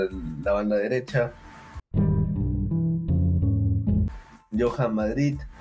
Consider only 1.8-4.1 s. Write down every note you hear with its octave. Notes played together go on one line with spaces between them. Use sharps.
E1 G#2 D#3 G3
B1 G2
E3
F2 C#3
E2 G#2 C#4
A1 F2 A#2 G#3